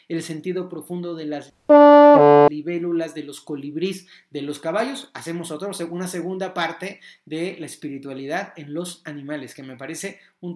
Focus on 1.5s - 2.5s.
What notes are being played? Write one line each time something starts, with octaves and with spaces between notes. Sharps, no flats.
D4
D3